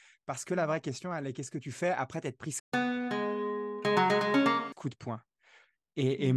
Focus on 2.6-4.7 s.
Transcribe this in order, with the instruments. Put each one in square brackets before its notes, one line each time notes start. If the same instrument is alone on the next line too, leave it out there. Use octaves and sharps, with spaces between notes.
[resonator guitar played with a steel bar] B3
G#3
G#3
F#3
G#3
G#3
C#4
A#3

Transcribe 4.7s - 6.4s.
coup de poing? Et, et, mmh.